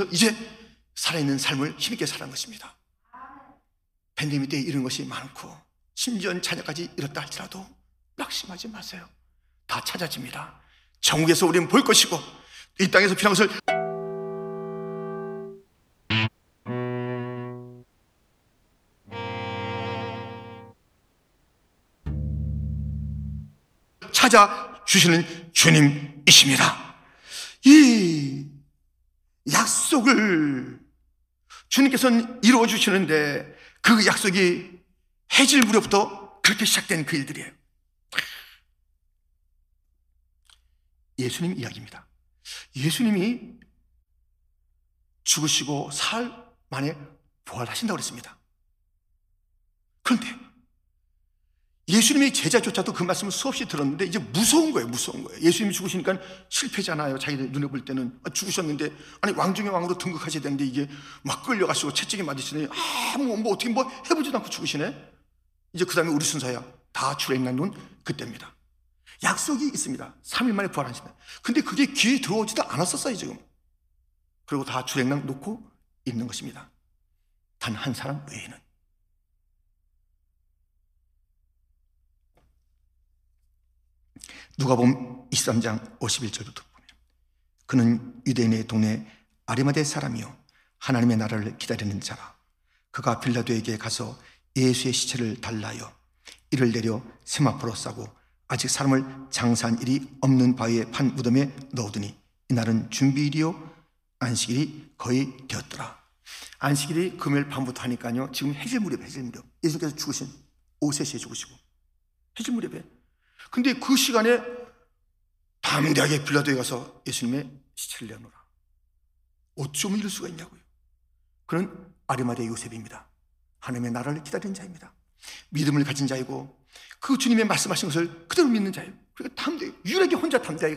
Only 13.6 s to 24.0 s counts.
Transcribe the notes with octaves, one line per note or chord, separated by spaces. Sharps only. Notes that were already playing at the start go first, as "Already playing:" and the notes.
E3 A3 G4 E5 F#5
A2
B2
G2 A#2 A#3 C4
D2 G#2